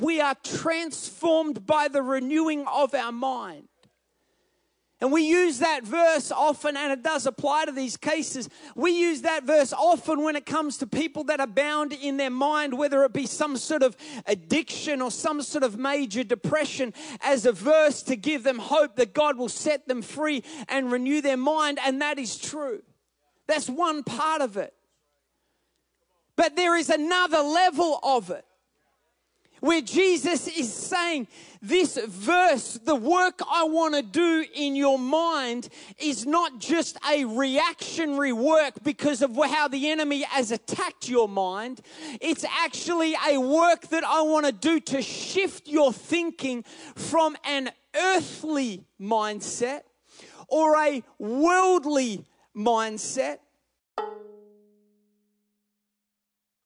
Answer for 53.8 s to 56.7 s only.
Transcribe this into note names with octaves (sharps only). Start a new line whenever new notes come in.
G#3 A4